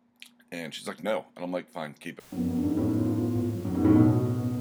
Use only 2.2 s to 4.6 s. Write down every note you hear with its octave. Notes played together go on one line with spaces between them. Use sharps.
F#2
F2 B3
F#2
D4
G#2
A2 B3
F4
B3
G#2
F#3
F#2
G#2 B3
A2
B2 C#4
F#4
B3